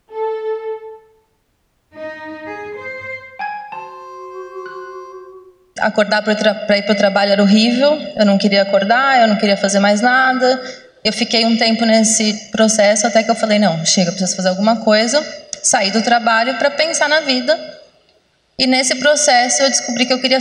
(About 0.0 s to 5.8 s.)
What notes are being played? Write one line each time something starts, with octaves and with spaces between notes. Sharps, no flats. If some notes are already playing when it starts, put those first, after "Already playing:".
A4
D#4
G#4
C5
G5 G#5 G#6
F#4 C5 A5
F#6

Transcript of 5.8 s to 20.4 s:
acordar para ir para o trabalho era horrível. Eu não queria acordar, eu não queria fazer mais nada. Eu fiquei um tempo nesse processo até que eu falei: não, chega, preciso fazer alguma coisa. Saí do trabalho para pensar na vida. E nesse processo eu descobri que eu queria